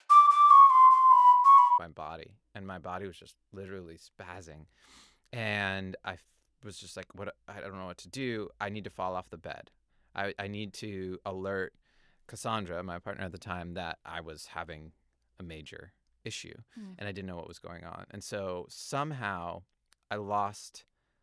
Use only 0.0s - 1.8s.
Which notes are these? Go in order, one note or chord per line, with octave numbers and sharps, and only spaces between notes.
D6
D6
C#6
C6
C6
B5
C#6
B5